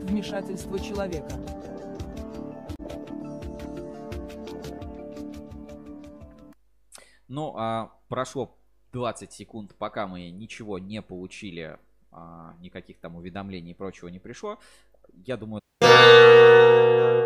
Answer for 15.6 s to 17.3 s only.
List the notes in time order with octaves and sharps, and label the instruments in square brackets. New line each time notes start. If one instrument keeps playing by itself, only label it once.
[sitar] B2 A#3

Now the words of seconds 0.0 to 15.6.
вмешательства человека. Ну, а прошло 20 секунд, пока мы ничего не получили, а, никаких там уведомлений и прочего не пришло. Я думаю,